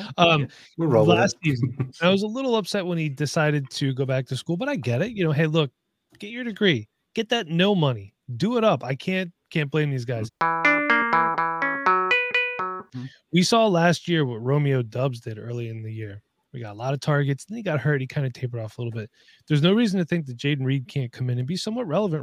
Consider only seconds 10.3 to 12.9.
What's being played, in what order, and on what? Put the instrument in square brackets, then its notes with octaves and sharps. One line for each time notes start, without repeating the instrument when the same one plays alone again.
[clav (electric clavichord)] E3
D4
A#3
E3
E3
C#4
F#3
B4
B4
F#3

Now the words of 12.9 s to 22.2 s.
Mm-hmm. We saw last year what Romeo Doubs did early in the year. We got a lot of targets. and he got hurt. He kind of tapered off a little bit. There's no reason to think that Jayden Reed can't come in and be somewhat relevant